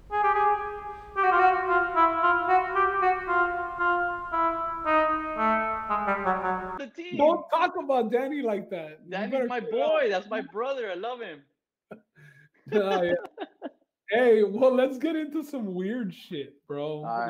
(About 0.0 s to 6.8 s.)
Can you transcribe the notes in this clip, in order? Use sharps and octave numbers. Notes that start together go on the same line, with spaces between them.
G#4
G4
G#4
G4
F#4
F4
F#4
F4
E4
F4
F#4
G4
F#4
F4
F4
E4
D#4
A3
G#3
G3
F#3
F#3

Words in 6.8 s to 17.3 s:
the team. Don't talk about Danny like that. Danny's my chill out. boy. That's my brother. I love him. Ah, yeah. Hey, well, let's get into some weird shit, bro. All